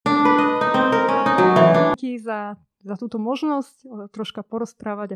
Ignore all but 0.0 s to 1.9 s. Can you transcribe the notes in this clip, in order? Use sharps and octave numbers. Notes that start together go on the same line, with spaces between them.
D4
B4
D#5
D#4
C4
A#4
C#4
D#4
F#3
E3
D4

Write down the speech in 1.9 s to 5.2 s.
ti za, za túto možnosť troška porozprávať